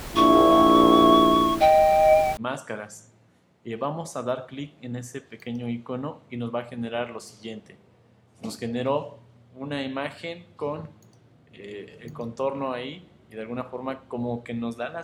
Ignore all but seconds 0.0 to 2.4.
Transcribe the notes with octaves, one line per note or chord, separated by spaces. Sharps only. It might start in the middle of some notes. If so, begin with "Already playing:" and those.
A#1 E4 C#6
D#5 G5